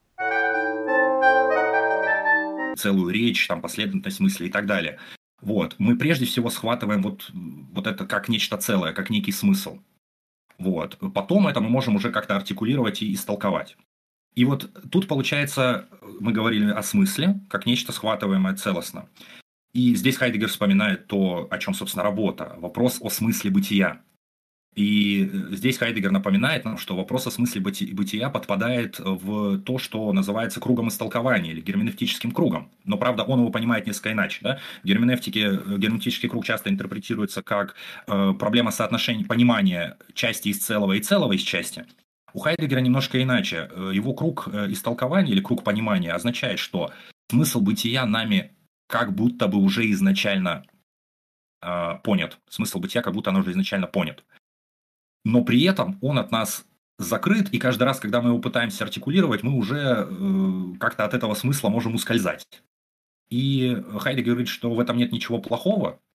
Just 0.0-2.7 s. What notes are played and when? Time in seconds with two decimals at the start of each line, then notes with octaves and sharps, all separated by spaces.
0.20 A2 F#5
0.31 G5
0.42 F#5
0.54 D#4 G5
0.88 C4 A5
1.22 A2 G5
1.51 D#5
1.56 D#4 F#5
1.74 G5
1.90 G3 G5
2.02 G5
2.08 A5
2.25 D#4 A5
2.59 C4 A#5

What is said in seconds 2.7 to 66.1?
целую речь, там, последовательность мысли и так далее. Вот. Мы прежде всего схватываем вот, вот это как нечто целое, как некий смысл. Вот. Потом это мы можем уже как-то артикулировать и истолковать. И вот тут получается, мы говорили о смысле, как нечто схватываемое целостно. И здесь Хайдегер вспоминает то, о чем, собственно, работа. Вопрос о смысле бытия. И э, здесь Хайдегер напоминает нам, что вопрос о смысле бытия подпадает в то, что называется кругом истолкования или герменевтическим кругом. Но, правда, он его понимает несколько иначе. Да? В герменевтике э, герменевтический круг часто интерпретируется как э, проблема соотношения понимания части из целого и целого из части. У Хайдегера немножко иначе. Э, его круг истолкования или круг понимания означает, что смысл бытия нами как будто бы уже изначально э, понят. Смысл бытия как будто оно уже изначально понят но при этом он от нас закрыт, и каждый раз, когда мы его пытаемся артикулировать, мы уже э, как-то от этого смысла можем ускользать. И Хайдегер говорит, что в этом нет ничего плохого,